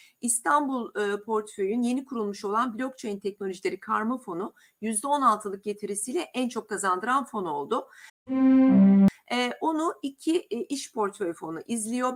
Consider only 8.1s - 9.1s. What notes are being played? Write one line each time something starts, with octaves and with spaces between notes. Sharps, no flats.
C4
G3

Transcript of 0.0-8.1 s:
İstanbul e, portföyün yeni kurulmuş olan blockchain teknolojileri karma fonu %16'lık getirisiyle en çok kazandıran fon oldu.